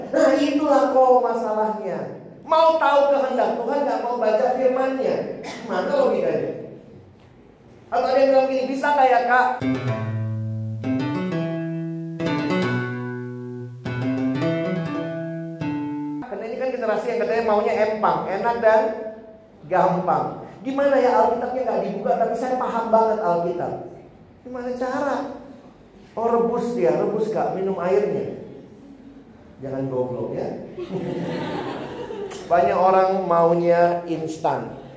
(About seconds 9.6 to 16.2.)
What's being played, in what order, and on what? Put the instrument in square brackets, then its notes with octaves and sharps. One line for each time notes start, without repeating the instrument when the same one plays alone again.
[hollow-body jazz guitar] C3
B2
A2
C3
D3
F#3
E3
E3
D3
D3
F#3
B2
B2
C3
C3
D3
E3
F#3
E3
D3
E3
D3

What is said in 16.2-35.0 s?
Karena ini kan generasi yang katanya maunya empang, enak dan gampang. Gimana ya Alkitabnya nggak dibuka, tapi saya paham banget Alkitab. Gimana cara? Oh rebus dia, rebus kak, minum airnya. Jangan goblok ya. Banyak orang maunya instan.